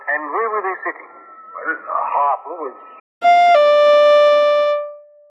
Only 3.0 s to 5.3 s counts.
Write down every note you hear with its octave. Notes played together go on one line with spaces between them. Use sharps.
F5
D5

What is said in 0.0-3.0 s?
And where were they sitting? Well, Harper was